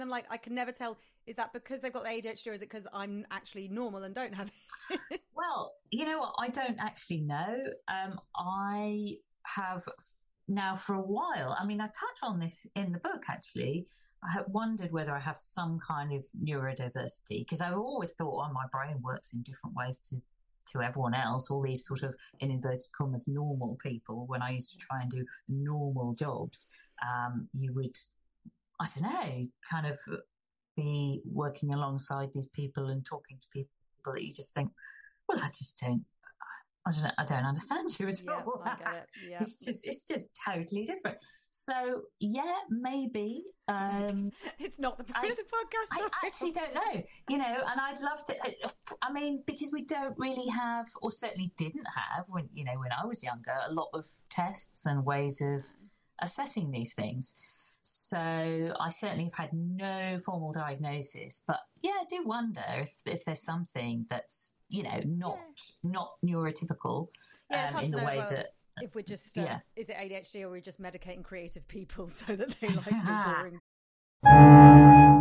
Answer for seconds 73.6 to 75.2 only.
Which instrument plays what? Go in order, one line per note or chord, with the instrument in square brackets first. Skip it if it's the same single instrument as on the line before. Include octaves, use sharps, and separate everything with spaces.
[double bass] C#2 D3 [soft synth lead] G#5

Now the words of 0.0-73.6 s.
I'm like, I can never tell. Is that because they've got ADHD, or is it because I'm actually normal and don't have it? well, you know what? I don't actually know. Um, I have now for a while. I mean, I touch on this in the book actually. I wondered whether I have some kind of neurodiversity because I've always thought, oh, my brain works in different ways to to everyone else. All these sort of in inverted commas normal people. When I used to try and do normal jobs, um, you would, I don't know, kind of be working alongside these people and talking to people that you just think, well, I just don't I don't, I don't understand you at yeah, all. I get it. Yeah. It's just, it's just totally different. So yeah, maybe. Um, it's not the point I, of the podcast. I actually don't know, you know, and I'd love to. Uh, I mean, because we don't really have, or certainly didn't have, when you know, when I was younger, a lot of tests and ways of assessing these things. So I certainly have had no formal diagnosis, but yeah, I do wonder if if there's something that's you know not yeah. not neurotypical yeah, um, in the way well. that if we're just uh, yeah. is it ADHD or we're just medicating creative people so that they like do boring